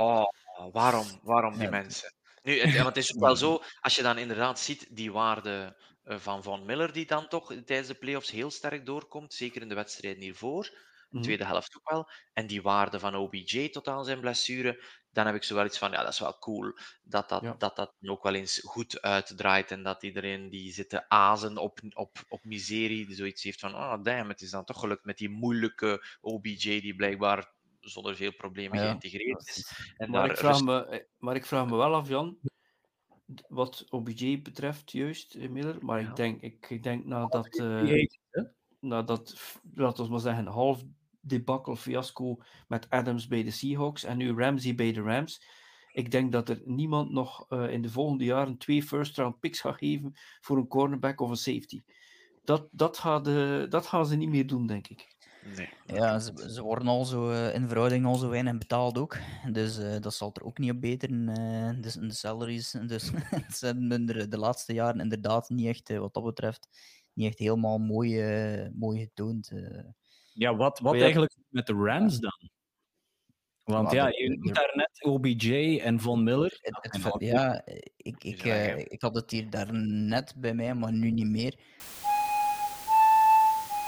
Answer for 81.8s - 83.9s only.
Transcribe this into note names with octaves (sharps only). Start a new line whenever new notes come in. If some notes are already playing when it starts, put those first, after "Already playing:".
G#5
A5
G#5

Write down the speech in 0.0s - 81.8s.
Oh, waarom? Waarom die Ja. mensen? Nu, het, want het is ook wel zo, als je dan inderdaad ziet die waarde eh, van Von Miller, die dan toch tijdens de playoffs heel sterk doorkomt, zeker in de wedstrijden hiervoor, de Mhm. tweede helft ook wel, en die waarde van OBJ tot aan zijn blessure, dan heb ik zo wel iets van, ja, dat is wel cool, dat dat, Ja. dat, dat ook wel eens goed uitdraait en dat iedereen die zit te azen op, op, op miserie, die zoiets heeft van, oh damn, het is dan toch gelukt met die moeilijke OBJ die blijkbaar zonder veel problemen Ja. geïntegreerd is. En Maar daar ik, vraag rust- me, eh, maar ik vraag me wel af, Jan, wat OBJ betreft, juist, eh, Miller, maar Ja. ik denk, ik, ik denk nadat, Die eh nadat, laten we maar zeggen, half debacle fiasco met Adams bij de Seahawks en nu Ramsey bij de Rams, ik denk dat er niemand nog eh, in de volgende jaren twee first-round picks gaat geven voor een cornerback of een safety. Dat, dat, gaat, dat gaan ze niet meer doen, denk ik. Nee. Ja, ze, ze worden al zo eh, in verhouding al zo weinig betaald ook. Dus eh, dat zal er ook niet op beteren. eh dus, de salaries. Dus het zijn de, de laatste jaren inderdaad niet echt, wat dat betreft, niet echt helemaal mooi, mooi getoond. eh. Ja, wat, wat ja. eigenlijk met de Rams dan? Want Ja, je noemt daarnet OBJ en Von Miller. Het, het, en va- Van- ja, ik, ik, eh, ik had het hier daarnet bij mij, maar nu niet meer.